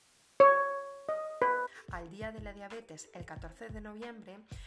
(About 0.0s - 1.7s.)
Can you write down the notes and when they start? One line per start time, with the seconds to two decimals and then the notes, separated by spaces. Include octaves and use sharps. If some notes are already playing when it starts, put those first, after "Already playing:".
0.40 C#5
1.09 D#5
1.42 B4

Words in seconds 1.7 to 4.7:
al Día de la Diabetes el 14 de noviembre